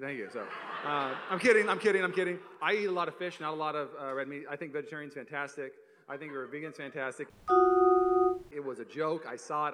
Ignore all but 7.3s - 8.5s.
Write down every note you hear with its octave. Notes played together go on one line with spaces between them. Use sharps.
F4 F#4 F#5 D#6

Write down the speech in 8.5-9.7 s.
It was a joke. I saw it.